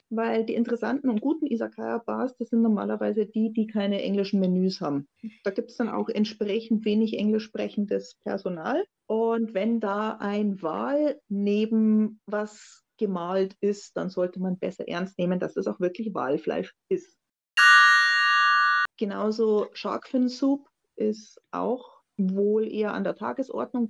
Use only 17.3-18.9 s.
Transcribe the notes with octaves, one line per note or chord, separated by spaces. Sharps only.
D6 F6 F#6 G#6 A#6 F7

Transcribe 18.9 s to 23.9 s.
Genauso Sharkfin Soup ist auch wohl eher an der Tagesordnung.